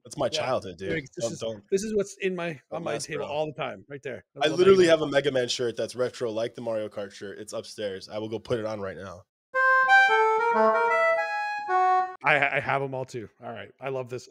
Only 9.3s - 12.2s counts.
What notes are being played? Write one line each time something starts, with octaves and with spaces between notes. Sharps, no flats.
C5
G5
A4
A#4
A3
A#4
E5
G#5
F#4